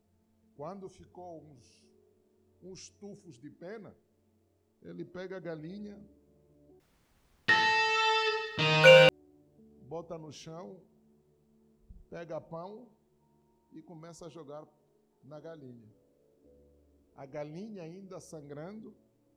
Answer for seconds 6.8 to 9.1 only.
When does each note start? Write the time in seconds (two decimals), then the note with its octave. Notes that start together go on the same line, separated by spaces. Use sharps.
7.49 A4 A#6
8.59 D#3 D#4
8.84 C5 F#6 D7 F7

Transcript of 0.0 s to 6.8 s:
Quando ficou uns, uns tufos de pena, ele pega a galinha,